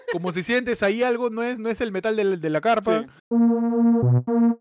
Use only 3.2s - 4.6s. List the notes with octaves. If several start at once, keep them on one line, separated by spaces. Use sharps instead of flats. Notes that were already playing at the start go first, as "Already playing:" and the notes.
A#3
B2
A#3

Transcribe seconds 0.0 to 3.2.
como si sientes ahí algo, no es, no es el metal del- de, la carpa. Sí.